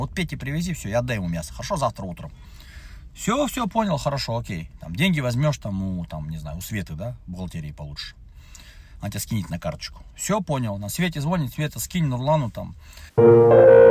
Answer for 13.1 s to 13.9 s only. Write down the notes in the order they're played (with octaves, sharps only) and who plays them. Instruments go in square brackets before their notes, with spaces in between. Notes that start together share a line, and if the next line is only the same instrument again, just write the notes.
[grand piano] A#2 A#3 A#4
C5
A#4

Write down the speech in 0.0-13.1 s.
Вот Пете привези, все, я отдай ему мясо. Хорошо, завтра утром. Все, все, понял, хорошо, окей. Там деньги возьмешь там у, там, не знаю, у Светы, да, бухгалтерии получишь. Она тебя скинет на карточку. Все, понял. На Свете звонит, Света, скинь Нурлану там